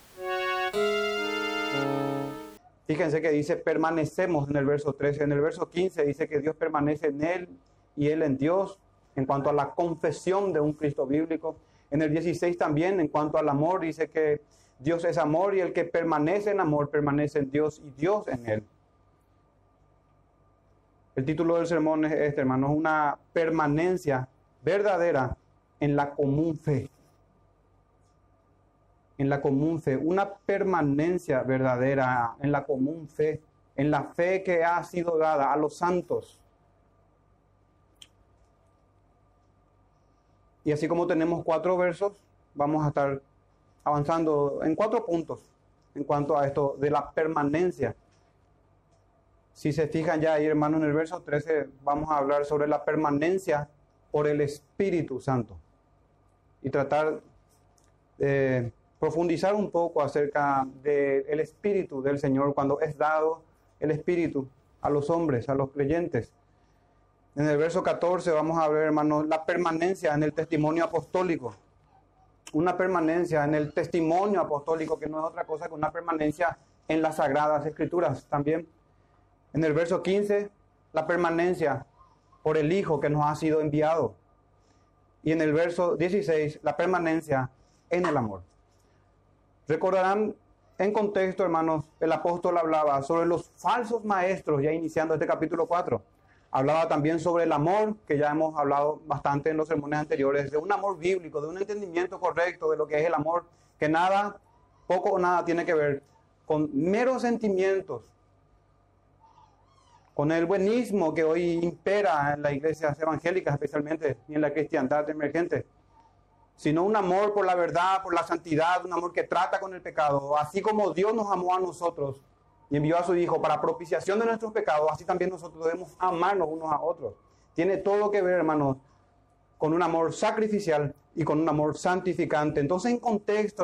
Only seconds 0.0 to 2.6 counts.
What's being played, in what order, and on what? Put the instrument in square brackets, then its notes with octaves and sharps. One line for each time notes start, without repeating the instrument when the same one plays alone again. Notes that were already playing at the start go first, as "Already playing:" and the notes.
[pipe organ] F#4 C#5
[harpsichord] G#3 [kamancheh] E5 [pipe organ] F5
[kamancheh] D#4 A4
[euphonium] C#3